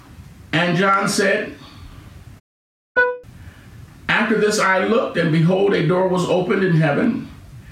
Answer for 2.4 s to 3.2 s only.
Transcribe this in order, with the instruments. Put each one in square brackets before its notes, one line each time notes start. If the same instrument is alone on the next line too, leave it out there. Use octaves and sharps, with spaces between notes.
[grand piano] B4 [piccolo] F#6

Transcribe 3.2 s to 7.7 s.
After this I looked, and behold, a door was opened in heaven.